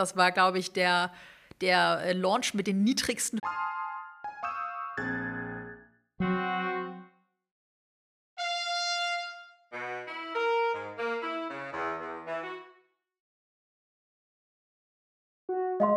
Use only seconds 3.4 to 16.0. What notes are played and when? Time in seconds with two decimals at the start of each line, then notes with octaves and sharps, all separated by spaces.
3.43 G#5 A5 C6 D#6 F6
4.24 G#5
4.43 F5 C#6 D#6 E6 G6 E7
4.97 A#1 C4 G#4 F#6 G#6 A6
6.20 F#3 C4 F#4
8.38 F5
9.72 B2
10.08 E4
10.35 A#4
10.74 G#2
10.99 A#3
11.22 E4
11.50 C#3
11.73 E2
12.00 E2
12.26 E3
12.43 F#4
15.49 F#4
15.80 G#3 D#5 F5 C6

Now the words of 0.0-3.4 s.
das war, glaube ich, der, der äh, Launch mit den niedrigsten